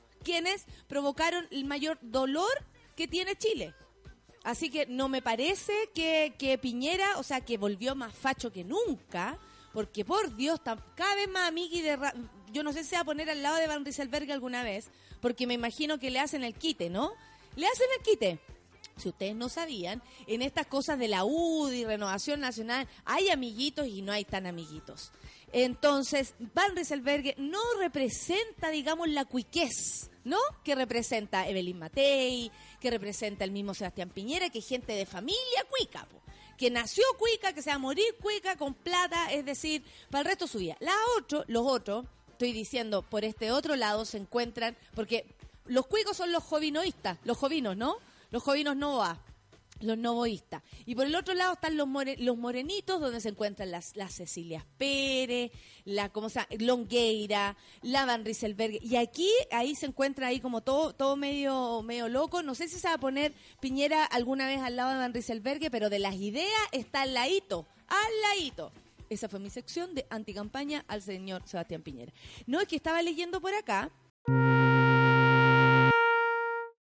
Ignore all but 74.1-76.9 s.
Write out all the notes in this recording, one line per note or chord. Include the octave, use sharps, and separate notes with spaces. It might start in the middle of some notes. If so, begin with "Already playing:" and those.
C3 A#4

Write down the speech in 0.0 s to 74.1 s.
quienes provocaron el mayor dolor que tiene Chile. Así que no me parece que, que Piñera, o sea, que volvió más facho que nunca, porque por Dios, cada vez más amigui de... Yo no sé si va a poner al lado de Van Rieselberg alguna vez, porque me imagino que le hacen el quite, ¿no? Le hacen el quite. Si ustedes no sabían, en estas cosas de la UDI, Renovación Nacional, hay amiguitos y no hay tan amiguitos. Entonces, Van Rieselberg no representa, digamos, la cuiquez, ¿no? Que representa Evelyn Matei, que representa el mismo Sebastián Piñera, que es gente de familia cuica, que nació cuica, que se va a morir cuica con plata, es decir, para el resto de su vida. La otro, los otros, estoy diciendo, por este otro lado se encuentran, porque los cuicos son los jovinoístas, los jovinos, ¿no? Los jovinos no va los novoístas. Y por el otro lado están los, los morenitos, donde se encuentran las, las Cecilias Pérez, la, ¿cómo se llama? Longueira, la Van Rieselberg. Y aquí, ahí se encuentra ahí como todo, todo medio, medio loco. No sé si se va a poner Piñera alguna vez al lado de Van Rieselberg, pero de las ideas está al ladito, al ladito. Esa fue mi sección de anticampaña al señor Sebastián Piñera. No, es que estaba leyendo por acá